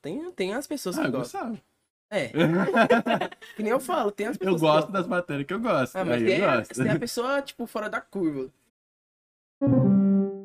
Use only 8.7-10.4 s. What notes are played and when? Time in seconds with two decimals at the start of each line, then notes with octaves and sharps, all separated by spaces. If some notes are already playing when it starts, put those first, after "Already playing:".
9.61 C#4
9.67 B2
9.73 C4
9.78 C3
9.84 G3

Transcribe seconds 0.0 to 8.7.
Tem, tem as pessoas que Ah, eu gostam. gostava. É, que nem eu falo, tem as Eu pessoas que gosto das matérias que eu gosto. Ah, mas tem, eu a- gosto. tem a pessoa, tipo, fora da curva,